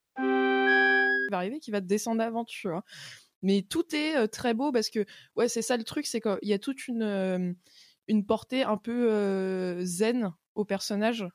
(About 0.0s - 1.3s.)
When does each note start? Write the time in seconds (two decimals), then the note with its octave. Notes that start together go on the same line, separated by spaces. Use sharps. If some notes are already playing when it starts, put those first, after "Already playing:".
0.18 C4 G4 G5
0.67 G#6